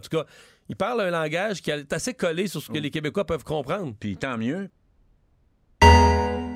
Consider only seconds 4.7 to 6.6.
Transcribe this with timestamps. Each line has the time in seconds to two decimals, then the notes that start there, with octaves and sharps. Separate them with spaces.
5.82 E2 G#3 B3 A#5 B6